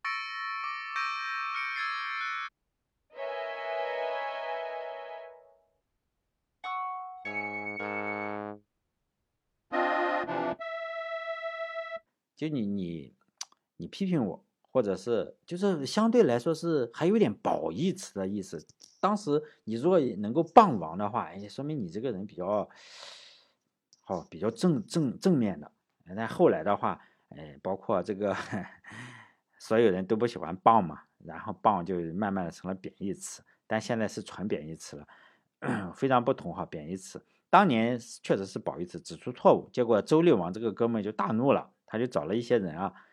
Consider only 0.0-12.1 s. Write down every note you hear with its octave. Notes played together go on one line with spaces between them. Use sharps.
C#6 E6 A6 A#6 C#7 D7
D6
C#6 E6 G6 A#6 D7 D#7
F6 C#7 D7
E6 G#6 A6 C7
F#6
A#4 B4 C#5 D#5 E5 G#5
F#5 C#6 E6
G#2 C#5 E5 G#5 C#7
G#2 A4 A#4
C4 D4 F4 D#5
C3 E3 F3 D4
E5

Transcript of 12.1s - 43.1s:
就你你你批评我，或者是就是相对来说是还有点褒义词的意思。当时你如果能够谤王的话，哎，说明你这个人比较好，比较正正正面的。但后来的话。哎，包括这个，所有人都不喜欢“棒”嘛，然后“棒”就慢慢的成了贬义词，但现在是纯贬义词了， 非常不同哈。贬义词当年确实是褒义词，指出错误，结果周厉王这个哥们就大怒了，他就找了一些人啊，